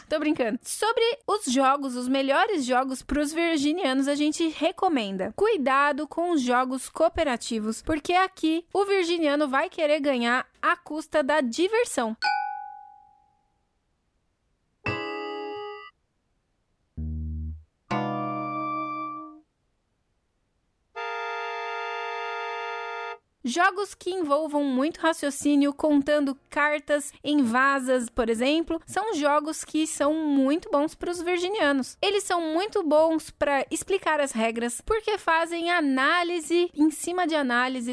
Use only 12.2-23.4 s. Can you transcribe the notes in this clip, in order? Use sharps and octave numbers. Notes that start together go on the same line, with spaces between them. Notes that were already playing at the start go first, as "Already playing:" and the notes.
G5 G#5 F#6
D4 E4 G#4 C5 D6 D#6 B6 E7
D#2
C3 G#3 B3 D4 D#4 F4 D6
G#4 A#4 F5 A5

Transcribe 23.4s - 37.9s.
Jogos que envolvam muito raciocínio, contando cartas em vasas, por exemplo, são jogos que são muito bons para os virginianos. Eles são muito bons para explicar as regras, porque fazem análise em cima de análise